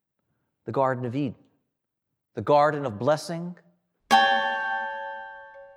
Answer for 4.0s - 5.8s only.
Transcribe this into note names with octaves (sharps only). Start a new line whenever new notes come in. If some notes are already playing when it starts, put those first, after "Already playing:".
C#5 G5 A5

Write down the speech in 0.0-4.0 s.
the Garden of Eden, the garden of blessing,